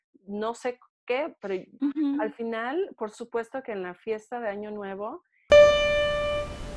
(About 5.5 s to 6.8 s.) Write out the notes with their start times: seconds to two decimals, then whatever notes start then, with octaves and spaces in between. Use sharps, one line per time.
5.52 D5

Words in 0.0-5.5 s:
No sé qué, pero al final, por supuesto que en la fiesta de Año Nuevo,